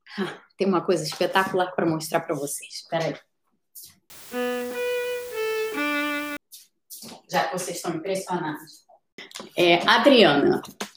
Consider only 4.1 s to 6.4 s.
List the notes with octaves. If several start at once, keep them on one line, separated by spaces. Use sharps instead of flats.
B3
B4
A4
D4